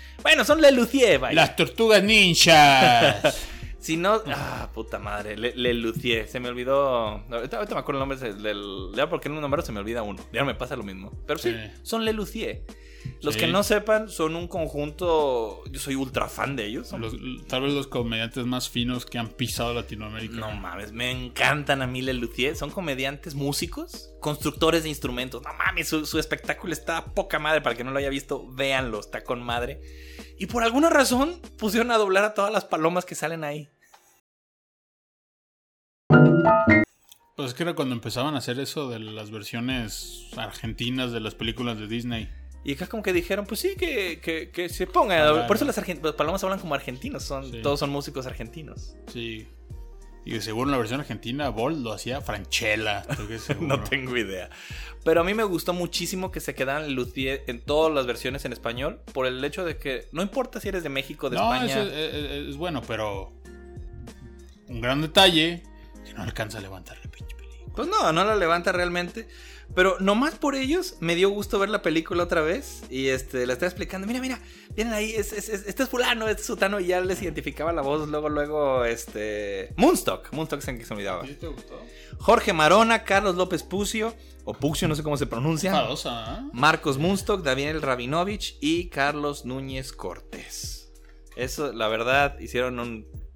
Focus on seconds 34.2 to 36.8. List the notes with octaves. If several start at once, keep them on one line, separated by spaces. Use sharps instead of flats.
D3 D#3 F3 B3 D4 F6
E3 F3 D5
E5 A5 D#6
A2 D#4 A#6 C7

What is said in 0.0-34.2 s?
Bueno, son Le Lucier, vaya. Las tortugas ninjas. Si no. Ah, puta madre. Le, Le. Se me olvidó. Ahorita, ahorita me acuerdo el nombre del. ya porque en un número se me olvida uno. Ya no me pasa lo mismo. Pero sí, son Le Lucier. Los Sí. que no sepan, son un conjunto. Yo soy ultra fan de ellos. Los- tal vez los comediantes más finos que han pisado Latinoamérica. No mames, me encantan a mí Le Lucier. Son comediantes, músicos, constructores de instrumentos. No mames, su, su espectáculo está a poca madre. Para el que no lo haya visto, véanlo, está con madre. Y por alguna razón pusieron a doblar a todas las palomas que salen ahí.